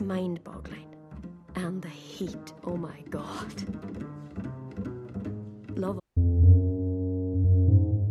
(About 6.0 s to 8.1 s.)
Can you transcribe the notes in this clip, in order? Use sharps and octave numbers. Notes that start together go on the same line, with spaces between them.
F2
F#2
F#2
G#2